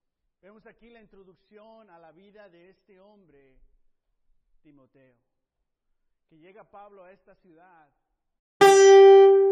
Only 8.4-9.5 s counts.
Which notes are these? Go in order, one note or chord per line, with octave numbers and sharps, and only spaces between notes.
G4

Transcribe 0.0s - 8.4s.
Vemos aquí la introducción a la vida de este hombre, Timoteo, que llega Pablo a esta ciudad